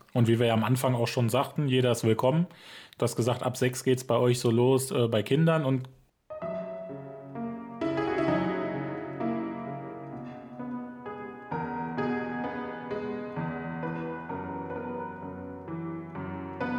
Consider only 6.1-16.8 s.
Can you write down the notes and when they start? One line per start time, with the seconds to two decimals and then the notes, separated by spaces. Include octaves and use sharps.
6.30 D#5
6.42 F#3 E5
6.89 C#3
7.35 A#3
7.81 C#3 E4
7.97 G#4
8.07 F#4
8.18 E4
8.28 F#3 D#4
8.74 C#3
9.20 A#3 E4
9.67 C#3
10.13 B2
10.59 B3
11.06 G#3 G#4
11.51 E2 A#4
11.97 B2 G#4
12.44 B3
12.91 G#3
13.36 E2
13.83 E3 B4
14.29 F#2 A#4
14.70 B4
14.75 B3 A#4
15.22 F#2
15.68 E3
16.15 F#2
16.61 B3 B4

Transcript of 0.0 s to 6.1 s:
Und wie wir ja am Anfang auch schon sagten, jeder ist willkommen. Du hast gesagt, ab sechs geht es bei euch so los äh, bei Kindern und